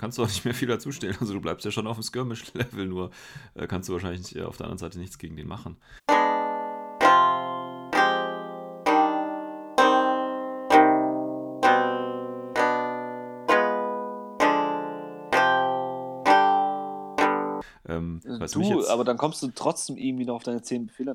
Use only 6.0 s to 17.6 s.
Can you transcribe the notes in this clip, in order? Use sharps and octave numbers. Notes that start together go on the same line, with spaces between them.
G#3 B3 D4
C3 F3 C4 F4
F3 G#3 C4 G4
D#3 G3 D4
D#3 G3 C4
C3 D#3 G3
B2 G3 C4
B2 B3 D4
G#3 B3 F4 B4
D3 F3 G#3 D4
C3 F3 C4 G4
D3 G3 D4 G4
D3 G3 B3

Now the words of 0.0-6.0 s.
kannst du auch nicht mehr viel dazustellen. Also du bleibst ja schon auf dem Skirmish-Level, nur äh, kannst du wahrscheinlich äh, auf der anderen Seite nichts gegen den machen.